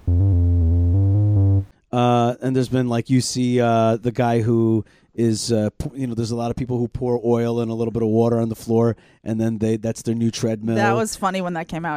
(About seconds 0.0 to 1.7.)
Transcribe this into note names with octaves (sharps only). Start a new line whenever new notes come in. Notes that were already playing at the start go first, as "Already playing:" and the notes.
F2
G2
F2
E2
F2
G2
G#2
G2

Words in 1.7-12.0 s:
Uh, and there's been like you see uh, the guy who is uh, you know there's a lot of people who pour oil and a little bit of water on the floor and then they that's their new treadmill. That was funny when that came out.